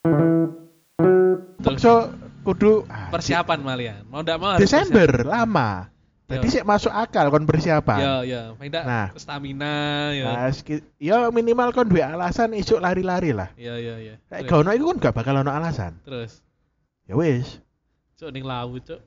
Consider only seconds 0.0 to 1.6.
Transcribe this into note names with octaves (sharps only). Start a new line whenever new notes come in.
E3
D3
E3
E3
F#3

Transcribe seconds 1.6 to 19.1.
kepeksa kudu ah, persiapan malian. Mau ndak mau Desember lama. Jadi Yo. sih masuk akal kon persiapan. Ya ya, paling ndak Nah. stamina ya. Nah, ya minimal kon duwe alasan isuk lari-lari lah. Iya iya iya. Kayak gak ono iku kan gak bakal ono alasan. Terus. Ya wis, Cuk ning laut cuk.